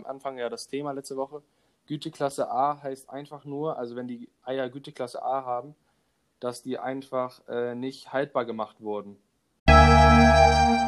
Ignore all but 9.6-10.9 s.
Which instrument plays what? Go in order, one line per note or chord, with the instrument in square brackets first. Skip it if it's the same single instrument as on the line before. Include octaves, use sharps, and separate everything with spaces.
[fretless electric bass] D2 [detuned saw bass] A#3 [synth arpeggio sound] E5 G#5 [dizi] G5